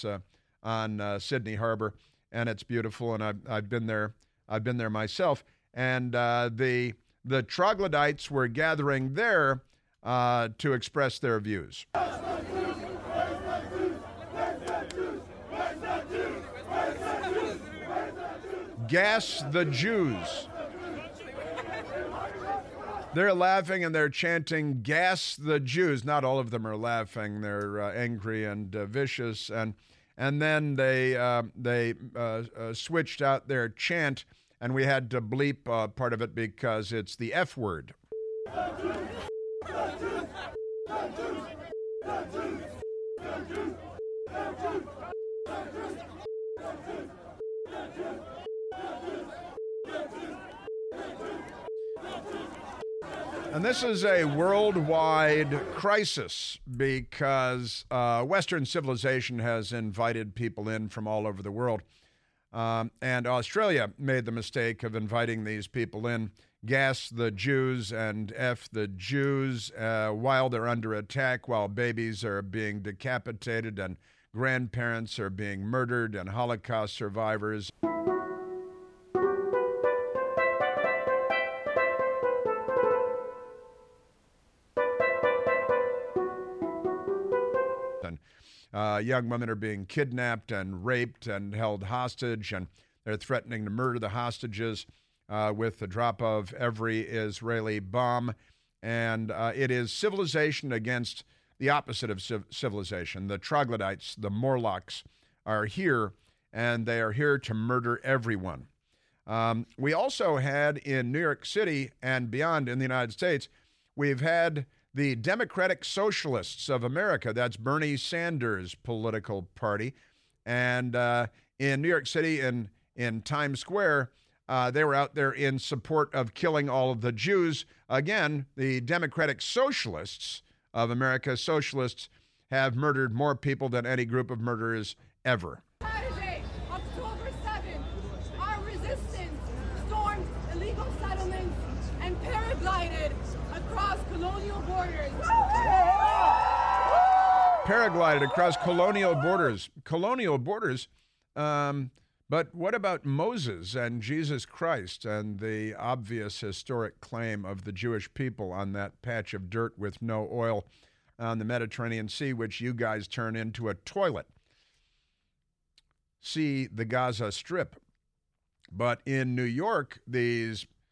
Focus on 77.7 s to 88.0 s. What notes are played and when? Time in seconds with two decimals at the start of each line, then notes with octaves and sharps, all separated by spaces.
77.83 E4
78.07 F#4
79.15 F#4
79.22 G4
79.53 B4
79.83 B4 D5
80.15 C5
80.37 C5 E5
80.60 D5 F#5
80.77 D5
80.84 C5 E5
81.07 C5
81.30 E5 G5
81.66 D5
81.76 C5 E5
81.99 C5
82.23 B4
82.45 A4
82.68 C5
82.77 B4
82.83 A4
82.91 B4
84.77 B4 D5
85.00 C5 E5
85.23 B4 D5
85.47 C5 E5
85.69 B4 D5
86.16 F#4
86.62 E4
86.85 F#4
87.08 G4
87.32 B4
87.54 C5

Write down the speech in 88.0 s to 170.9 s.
and uh, young women are being kidnapped and raped and held hostage and they're threatening to murder the hostages uh, with the drop of every Israeli bomb. And uh, it is civilization against the opposite of civ- civilization. The troglodytes, the Morlocks, are here, and they are here to murder everyone. Um, we also had in New York City and beyond in the United States, we've had the Democratic Socialists of America. That's Bernie Sanders' political party. And uh, in New York City and in Times Square. Uh, they were out there in support of killing all of the Jews. Again, the Democratic Socialists of America, socialists, have murdered more people than any group of murderers ever. Paraglided across colonial borders. Colonial borders. Um, but what about Moses and Jesus Christ and the obvious historic claim of the Jewish people on that patch of dirt with no oil on the Mediterranean Sea, which you guys turn into a toilet? See the Gaza Strip. But in New York, these